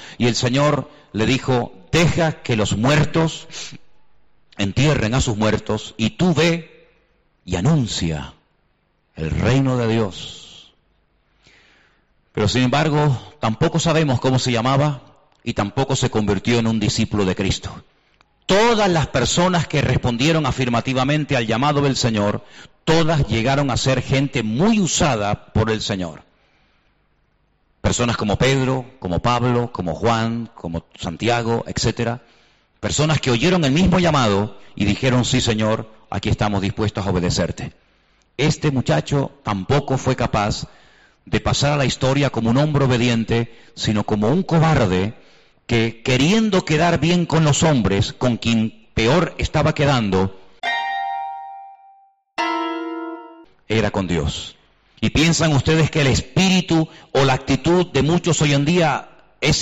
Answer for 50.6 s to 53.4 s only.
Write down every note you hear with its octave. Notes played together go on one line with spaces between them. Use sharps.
F5 G5 A#5
E4 F4 A#4